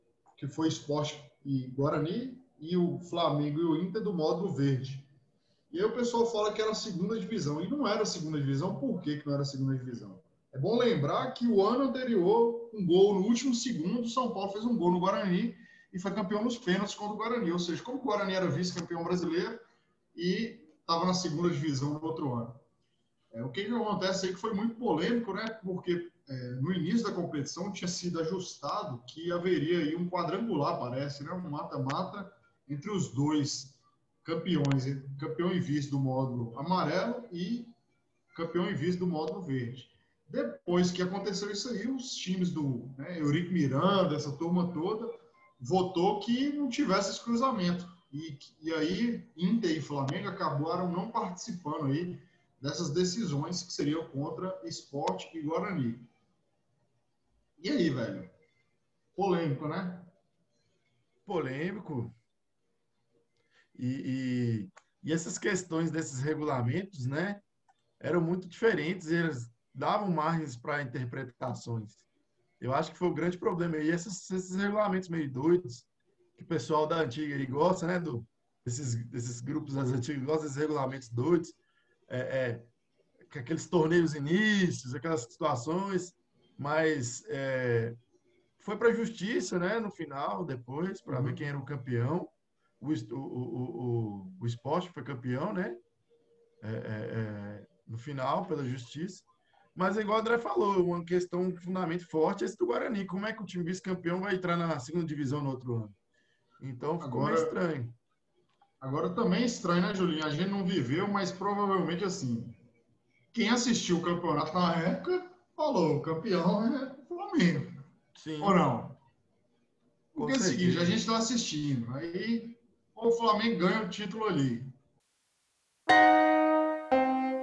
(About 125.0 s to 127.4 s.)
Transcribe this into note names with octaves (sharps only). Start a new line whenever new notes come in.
D#4 C5 F#5 A#6
C4